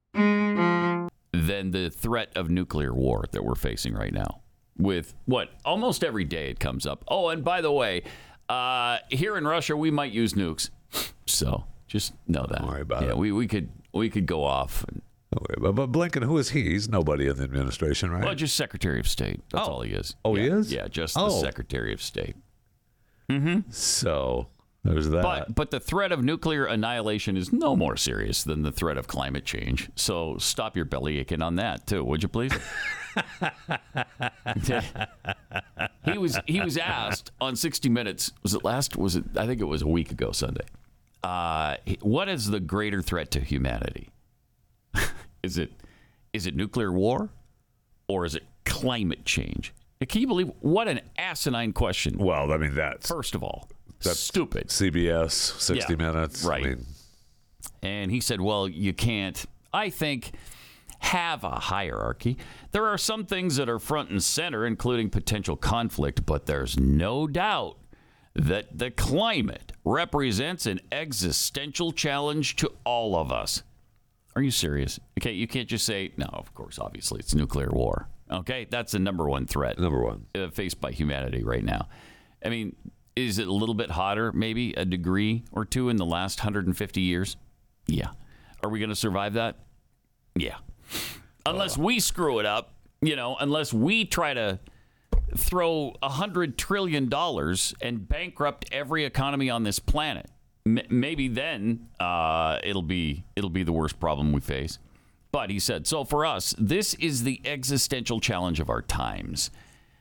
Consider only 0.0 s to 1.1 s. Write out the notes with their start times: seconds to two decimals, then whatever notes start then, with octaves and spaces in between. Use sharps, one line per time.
0.15 G#3
0.56 F3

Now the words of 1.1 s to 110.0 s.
than the threat of nuclear war that we're facing right now. With what almost every day it comes up. Oh, and by the way, uh, here in Russia we might use nukes, so just know that. Don't worry about yeah, it. We we could we could go off. And, Don't worry about- But Blinken, who is he? He's nobody in the administration, right? well, just Secretary of State. That's all he is. Oh, he Yeah. is? Yeah, just the Oh. Secretary of State. Mm-hmm. So there's that. But but the threat of nuclear annihilation is no more serious than the threat of climate change. So stop your belly aching on that too, would you please? he was he was asked on 60 Minutes. Was it last? Was it? I think it was a week ago Sunday. Uh, what is the greater threat to humanity? is it is it nuclear war or is it climate change? Can you believe what an asinine question? well, I mean that's First of all, That's stupid. CBS, 60 Yeah, Minutes. right. I mean, And he said, Well, you can't, I think, have a hierarchy. There are some things that are front and center, including potential conflict, but there's no doubt that the climate represents an existential challenge to all of us. Are you serious? Okay, you can't just say, no, of course, obviously, it's nuclear war. Okay, that's the number one threat number one. uh, faced by humanity right now. I mean, is it a little bit hotter, maybe a degree or two in the last 150 years? Yeah. Are we going to survive that? Yeah. Unless we screw it up, you know, unless we try to throw a hundred trillion dollars and bankrupt every economy on this planet. Maybe then uh, it'll be it'll be the worst problem we face. But he said, so for us, this is the existential challenge of our times.